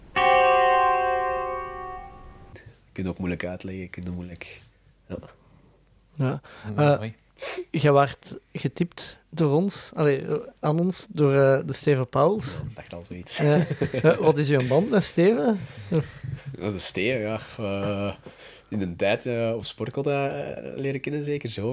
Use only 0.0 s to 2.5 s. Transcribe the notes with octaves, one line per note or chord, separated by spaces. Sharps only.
F#4 G4 C5